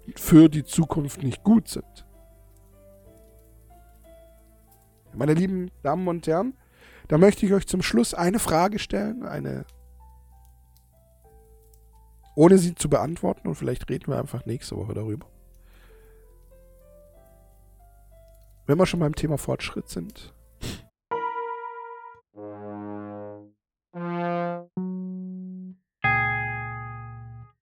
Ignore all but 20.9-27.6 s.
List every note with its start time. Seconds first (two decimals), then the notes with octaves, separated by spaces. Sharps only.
21.11 A#4 B5
22.36 G#2
23.95 F3
24.77 F#3
26.04 C#2 A#2 G#4 G5